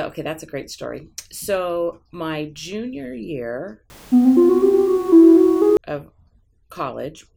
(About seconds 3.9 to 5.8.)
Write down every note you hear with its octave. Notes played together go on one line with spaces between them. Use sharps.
B3
C4
F4
F#4
G4
F#4
E4
F#4
G#4